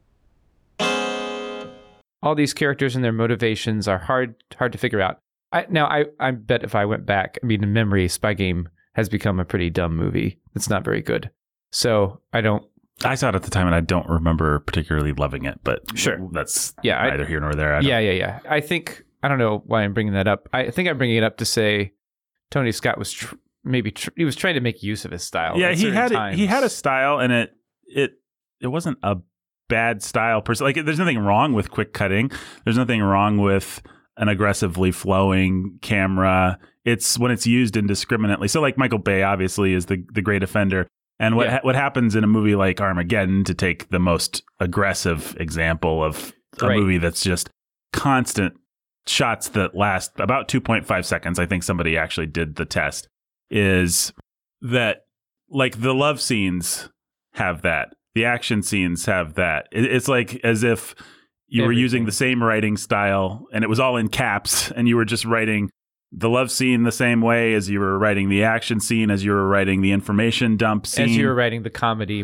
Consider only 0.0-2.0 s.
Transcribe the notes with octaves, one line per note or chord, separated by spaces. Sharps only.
G#3 B3 C#4 C5